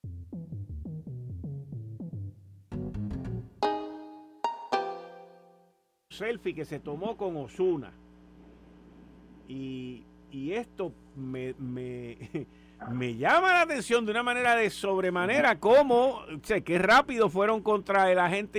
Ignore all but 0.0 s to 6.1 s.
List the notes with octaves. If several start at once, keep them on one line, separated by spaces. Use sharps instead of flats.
F2
E3
G2
D2
D#3
B2
F2
C#3
A2
E3
G2
G1 F#3
G#2
F2 C3
A#1 F#3
D#4 G#4
A#5
F3 G4 B4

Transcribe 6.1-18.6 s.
selfie que se tomó con Osuna. Y, y esto me, me me llama la atención de una manera de sobremanera cómo, sé, qué rápido fueron contra el agente